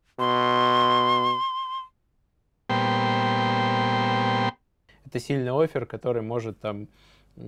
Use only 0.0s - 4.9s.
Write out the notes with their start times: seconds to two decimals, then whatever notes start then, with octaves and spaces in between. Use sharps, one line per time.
0.20 B2 C6
2.70 A#2 G3 B3 C5 G5